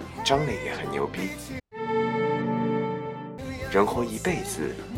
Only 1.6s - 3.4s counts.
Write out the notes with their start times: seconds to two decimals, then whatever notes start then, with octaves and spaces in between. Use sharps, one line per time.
1.76 C3 D#3 F#3 A#3 D4 A4
2.47 A4